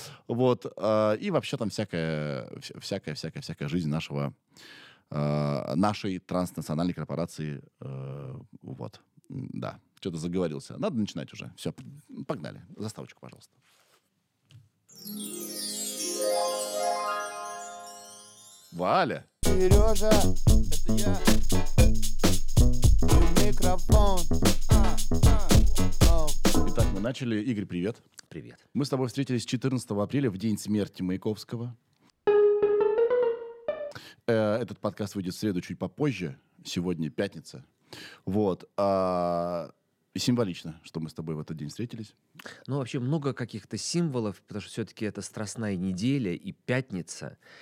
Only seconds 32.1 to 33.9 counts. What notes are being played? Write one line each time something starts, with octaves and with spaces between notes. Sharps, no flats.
G#4
G#4
A4
A#4
B4
A#4
D5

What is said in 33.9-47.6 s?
Э, этот подкаст выйдет в среду чуть попозже. Сегодня пятница. Вот. А, и символично, что мы с тобой в этот день встретились. Ну, вообще много каких-то символов, потому что все-таки это Страстная неделя и пятница,